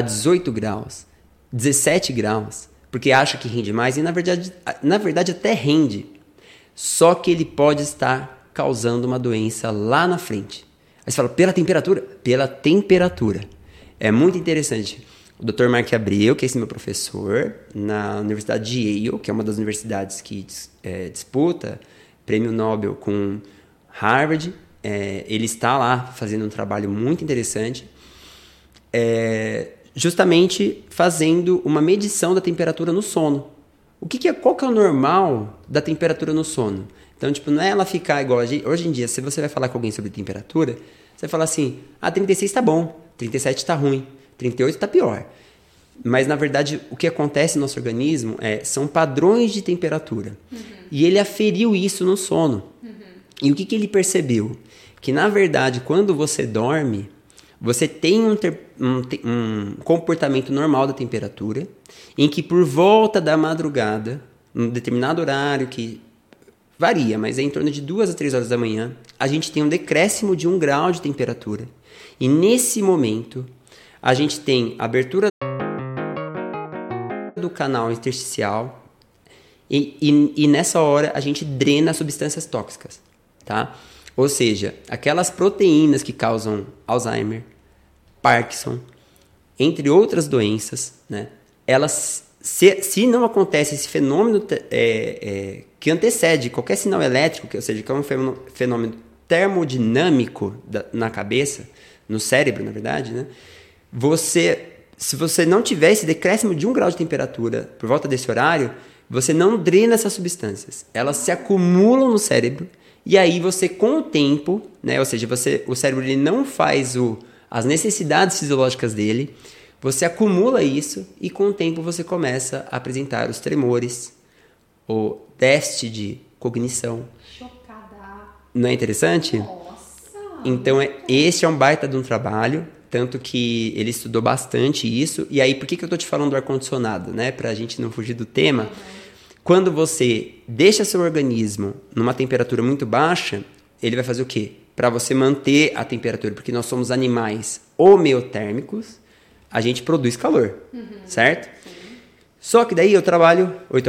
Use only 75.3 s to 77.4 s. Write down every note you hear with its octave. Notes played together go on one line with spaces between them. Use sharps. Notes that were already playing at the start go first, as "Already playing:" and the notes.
C3 C#5
D#3 G#3 C4 F4
C3
D#3 G#3 C4 F4
D#3 C#5
F#3 A#3 D#4
D#3 G#4
F#3 A#3 D#4
A#2 F#4
G#3 C4 F4